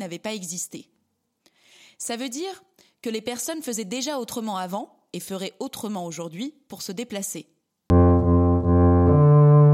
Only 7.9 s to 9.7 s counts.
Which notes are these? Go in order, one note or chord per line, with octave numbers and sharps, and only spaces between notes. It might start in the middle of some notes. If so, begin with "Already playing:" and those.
Already playing: F2
F2
F2
D3